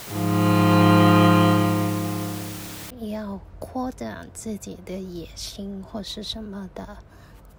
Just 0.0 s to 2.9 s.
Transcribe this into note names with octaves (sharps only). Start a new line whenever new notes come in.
G#2 F3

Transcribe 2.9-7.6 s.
要扩展自己的野心，或是什么的？